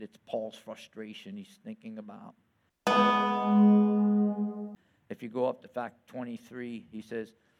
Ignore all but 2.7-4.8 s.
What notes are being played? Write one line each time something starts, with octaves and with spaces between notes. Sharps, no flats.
G#3 B3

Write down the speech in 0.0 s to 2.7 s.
It's Paul's frustration he's thinking about.